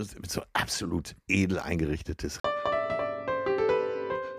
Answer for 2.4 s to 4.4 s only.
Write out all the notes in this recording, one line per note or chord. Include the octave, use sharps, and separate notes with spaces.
D5
D5
E5
E5
D5
C5
G4
A4
B4
C5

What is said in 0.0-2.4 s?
es ist so absolut edel eingerichtetes